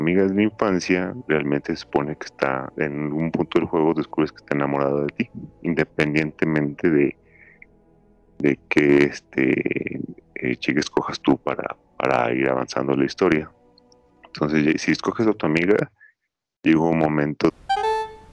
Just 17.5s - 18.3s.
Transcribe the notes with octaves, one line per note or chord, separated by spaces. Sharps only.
G5
G#4
A4